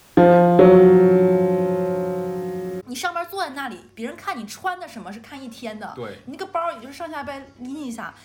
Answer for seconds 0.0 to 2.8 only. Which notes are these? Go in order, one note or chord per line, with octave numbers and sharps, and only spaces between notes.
F3
F#3